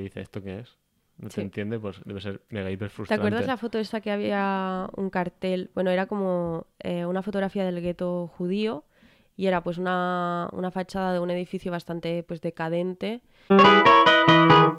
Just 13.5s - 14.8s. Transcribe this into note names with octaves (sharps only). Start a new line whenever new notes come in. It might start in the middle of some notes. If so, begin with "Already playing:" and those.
Already playing: G3
C#5
E4 G#4 B4
E4 A#4 C#5
E4 B4 D#5
E3 B4 D#5
D#3 G#4 B4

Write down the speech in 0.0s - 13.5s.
dice, ¿esto qué es? No Sí. te entiende, pues debe ser mega hiper ¿Te frustrante. acuerdas la foto esa que había un cartel? Bueno, era como eh, una fotografía del gueto judío y era pues una, una fachada de un edificio bastante pues decadente